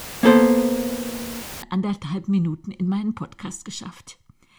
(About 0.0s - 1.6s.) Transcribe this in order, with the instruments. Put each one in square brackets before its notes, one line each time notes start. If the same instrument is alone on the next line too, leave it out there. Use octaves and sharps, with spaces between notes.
[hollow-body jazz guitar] A#3 B3 A4 C5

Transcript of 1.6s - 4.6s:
anderthalb Minuten in meinen Podcast geschafft.